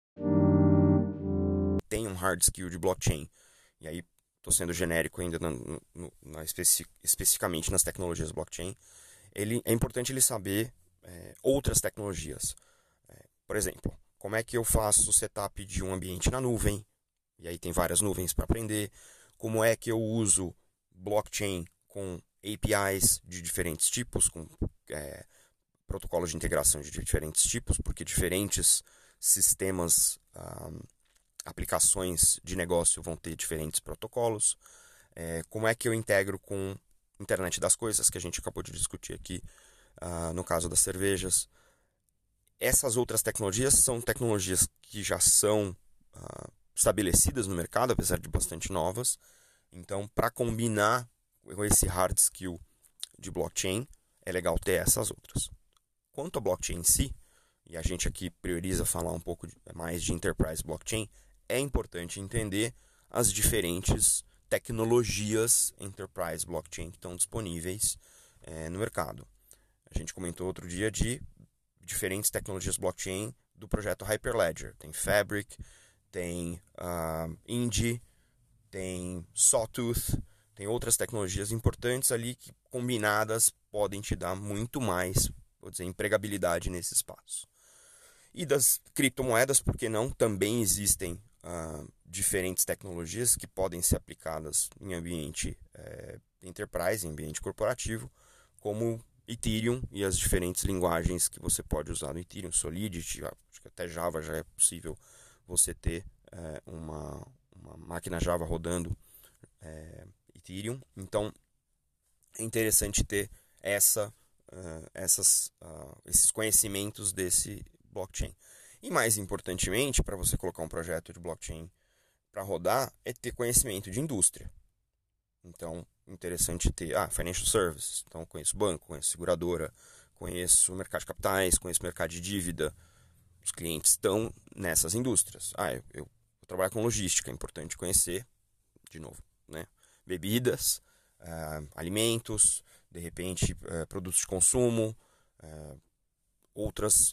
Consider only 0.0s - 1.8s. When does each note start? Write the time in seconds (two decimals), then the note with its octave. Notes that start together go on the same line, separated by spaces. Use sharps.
0.19 F#2 D#3 G3 A#3 D4
1.15 F2 D3 G3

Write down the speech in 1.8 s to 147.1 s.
tem um hard skill de blockchain, e aí estou sendo genérico ainda na, na especi, especificamente nas tecnologias blockchain, ele, é importante ele saber é, outras tecnologias. É, por exemplo, como é que eu faço o setup de um ambiente na nuvem, e aí tem várias nuvens para aprender como é que eu uso blockchain com APIs de diferentes tipos, com é, protocolos de integração de diferentes tipos, porque diferentes sistemas, um, aplicações de negócio vão ter diferentes protocolos. É, como é que eu integro com internet das coisas, que a gente acabou de discutir aqui uh, no caso das cervejas. Essas outras tecnologias são tecnologias que já são uh, estabelecidas no mercado, apesar de bastante novas. Então, para combinar com esse hard skill de blockchain, é legal ter essas outras. Quanto a blockchain em si, e a gente aqui prioriza falar um pouco mais de enterprise blockchain, é importante entender as diferentes tecnologias enterprise blockchain que estão disponíveis é, no mercado. A gente comentou outro dia de diferentes tecnologias blockchain do projeto Hyperledger. Tem Fabric, tem uh, Indy, tem Sawtooth, tem outras tecnologias importantes ali que combinadas podem te dar muito mais, vou dizer, empregabilidade nesse espaço. E das criptomoedas, porque não, também existem uh, diferentes tecnologias que podem ser aplicadas em ambiente é, enterprise, em ambiente corporativo, como Ethereum e as diferentes linguagens que você pode usar no Ethereum, Solidity, acho que até Java já é possível você ter é, uma, uma máquina Java rodando é, Ethereum. Então é interessante ter essa, uh, essas, uh, esses conhecimentos desse blockchain. E mais importantemente, para você colocar um projeto de blockchain para rodar, é ter conhecimento de indústria. Então, interessante ter ah, financial services. Então, conheço banco, conheço seguradora, conheço mercado de capitais, conheço mercado de dívida, os clientes estão nessas indústrias. Ah, eu, eu, eu trabalho com logística, é importante conhecer, de novo? Bebidas, uh, alimentos, de repente uh, produtos de consumo, uh, outras